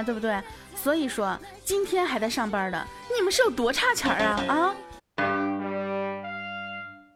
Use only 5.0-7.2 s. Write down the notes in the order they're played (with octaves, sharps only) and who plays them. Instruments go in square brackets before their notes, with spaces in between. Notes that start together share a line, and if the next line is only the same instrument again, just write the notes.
[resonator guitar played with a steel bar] G2 [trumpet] G4
[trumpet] G3
F5